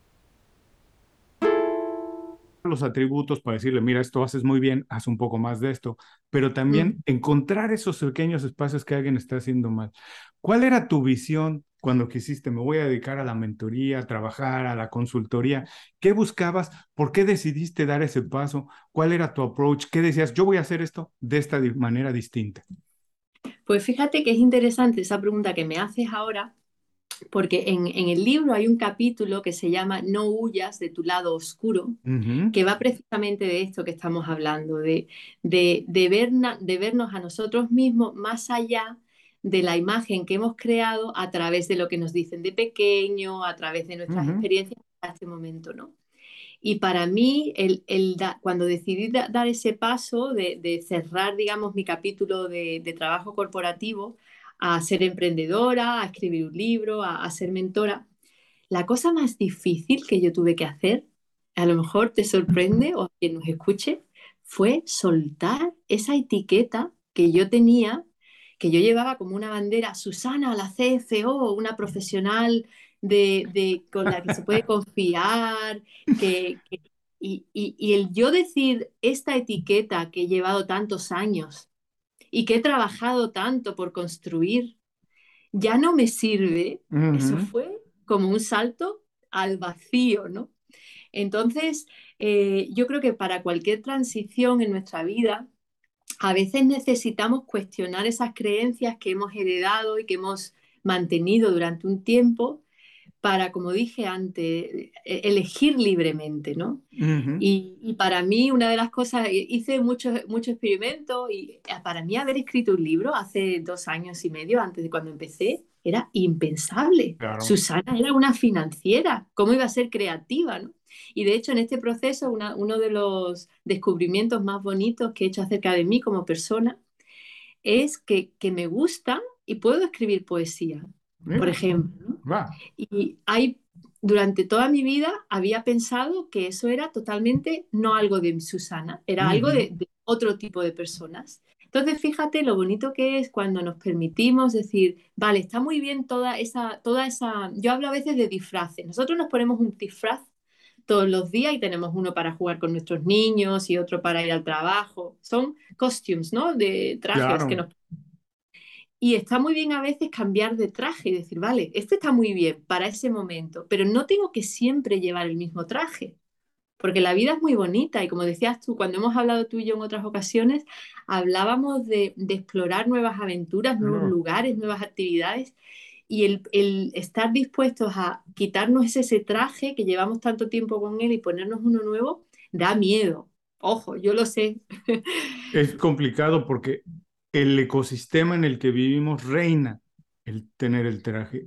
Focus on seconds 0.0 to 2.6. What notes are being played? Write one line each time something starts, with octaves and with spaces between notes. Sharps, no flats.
E4 F4 G#4 A4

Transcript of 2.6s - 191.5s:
los atributos para decirle, mira, esto haces muy bien, haz un poco más de esto, pero también encontrar esos pequeños espacios que alguien está haciendo mal. ¿Cuál era tu visión cuando quisiste, me voy a dedicar a la mentoría, a trabajar, a la consultoría? ¿Qué buscabas? ¿Por qué decidiste dar ese paso? ¿Cuál era tu approach? ¿Qué decías? Yo voy a hacer esto de esta manera distinta. Pues fíjate que es interesante esa pregunta que me haces ahora, porque en, el libro hay un capítulo que se llama No huyas de tu lado oscuro, que va precisamente de esto que estamos hablando, de, de, de, vernos a nosotros mismos más allá de la imagen que hemos creado a través de lo que nos dicen de pequeño, a través de nuestras experiencias hasta este momento, ¿no? Y para mí, el, cuando decidí dar ese paso de, cerrar, digamos, mi capítulo de, trabajo corporativo, a ser emprendedora, a escribir un libro, a, ser mentora. La cosa más difícil que yo tuve que hacer, a lo mejor te sorprende o quien nos escuche, fue soltar esa etiqueta que yo tenía, que yo llevaba como una bandera, Susana, la CFO, una profesional de, con la que se puede confiar, que, y, y, el yo decir esta etiqueta que he llevado tantos años y que he trabajado tanto por construir, ya no me sirve. Eso fue como un salto al vacío, ¿no? Entonces, eh, yo creo que para cualquier transición en nuestra vida, a veces necesitamos cuestionar esas creencias que hemos heredado y que hemos mantenido durante un tiempo para, como dije antes, e-, elegir libremente, ¿no? y, para mí una de las cosas, hice muchos mucho experimentos y para mí haber escrito un libro hace dos años y medio, antes de cuando empecé, era impensable. Susana era una financiera, ¿cómo iba a ser creativa, no? Y de hecho en este proceso uno de los descubrimientos más bonitos que he hecho acerca de mí como persona es que, que me gusta y puedo escribir poesía por ejemplo. Y hay, durante toda mi vida había pensado que eso era totalmente no algo de Susana, era algo de, otro tipo de personas. Entonces, fíjate lo bonito que es cuando nos permitimos decir, vale, está muy bien toda esa, toda esa, yo hablo a veces de disfraces, nosotros nos ponemos un disfraz todos los días y tenemos uno para jugar con nuestros niños y otro para ir al trabajo. Son costumes, ¿no? De trajes que nos y está muy bien a veces cambiar de traje y decir, vale, este está muy bien para ese momento, pero no tengo que siempre llevar el mismo traje, porque la vida es muy bonita y como decías tú, cuando hemos hablado tú y yo en otras ocasiones, hablábamos de, explorar nuevas aventuras, nuevos lugares, nuevas actividades y el, el, estar dispuestos a quitarnos ese traje que llevamos tanto tiempo con él y ponernos uno nuevo, da miedo. Ojo, yo lo sé. Es complicado porque el ecosistema en el que vivimos reina el tener el traje